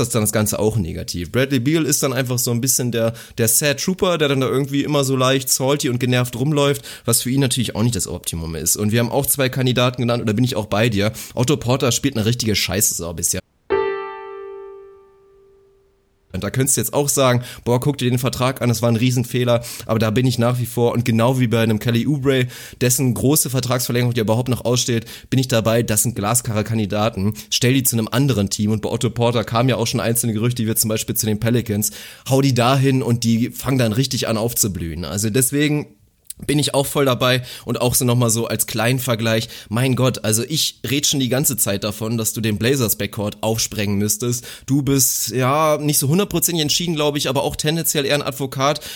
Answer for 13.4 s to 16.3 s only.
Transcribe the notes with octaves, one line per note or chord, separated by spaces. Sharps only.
G4 A4